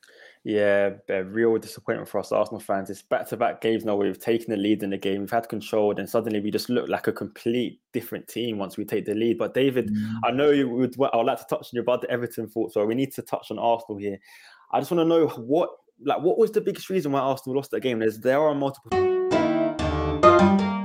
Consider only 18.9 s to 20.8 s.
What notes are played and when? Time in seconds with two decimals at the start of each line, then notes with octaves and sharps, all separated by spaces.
18.92 F#4
19.31 D#3 A#3 E4
19.79 D#2 D3
20.23 F3 F4 D#5
20.39 G3
20.59 A#3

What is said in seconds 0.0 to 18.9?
Yeah, a real disappointment for us Arsenal fans. It's back to back games now. We've taken the lead in the game, we've had control, and suddenly we just look like a complete different team once we take the lead. But David, mm. I know you would. I would like to touch on your about the Everton thoughts, so we need to touch on Arsenal here. I just want to know what like what was the biggest reason why Arsenal lost that game? There's there are multiple